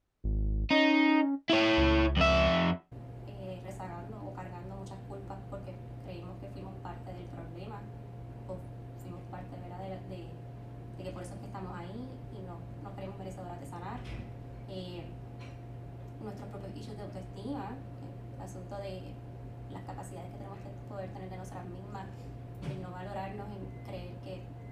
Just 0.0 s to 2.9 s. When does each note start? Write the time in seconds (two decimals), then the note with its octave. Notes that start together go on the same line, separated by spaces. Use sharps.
0.24 G#1
0.70 C#4 D#4
1.50 E4 C#5
1.77 C#2
2.17 F2 E5